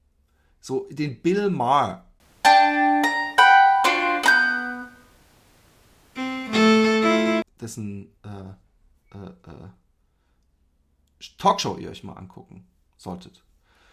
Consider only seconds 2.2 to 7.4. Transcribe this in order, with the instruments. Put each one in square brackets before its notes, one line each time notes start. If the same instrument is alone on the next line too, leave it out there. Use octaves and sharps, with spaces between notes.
[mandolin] D4 G5 A5
A#5
F#5 G5 B5
D4 F4 F#4 C5
B3 A#5 G6
[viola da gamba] C4
A3 A4
E4 F4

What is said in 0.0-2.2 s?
So den Bill Maher,